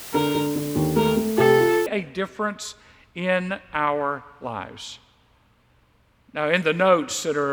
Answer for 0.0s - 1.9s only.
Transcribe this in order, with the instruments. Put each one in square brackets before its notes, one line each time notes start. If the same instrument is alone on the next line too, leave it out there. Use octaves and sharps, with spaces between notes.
[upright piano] D3 [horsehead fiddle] A#4
[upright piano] D3
D3
D#2
[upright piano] A3 [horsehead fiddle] A#4
[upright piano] A3
[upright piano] C3 [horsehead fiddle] A4
[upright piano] F4